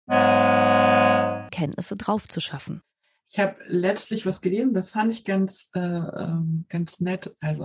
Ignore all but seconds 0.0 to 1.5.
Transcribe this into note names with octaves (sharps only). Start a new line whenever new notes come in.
G#2 F#3 G#3 B3